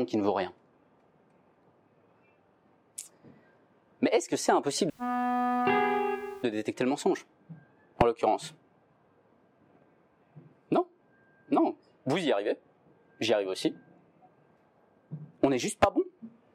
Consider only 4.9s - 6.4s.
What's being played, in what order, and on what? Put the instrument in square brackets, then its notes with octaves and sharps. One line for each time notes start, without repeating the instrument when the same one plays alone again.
[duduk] B3
[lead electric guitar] G4 G#4